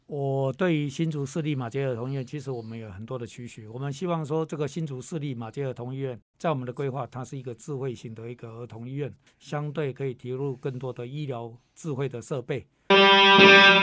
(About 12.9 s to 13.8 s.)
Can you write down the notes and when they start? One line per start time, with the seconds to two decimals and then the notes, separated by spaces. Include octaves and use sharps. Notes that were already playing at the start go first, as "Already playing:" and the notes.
Already playing: G3
13.39 G3